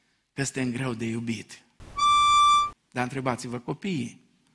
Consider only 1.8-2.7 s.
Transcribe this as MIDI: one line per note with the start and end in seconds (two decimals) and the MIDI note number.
1.98 2.61 86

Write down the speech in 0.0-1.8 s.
că suntem greu de iubit.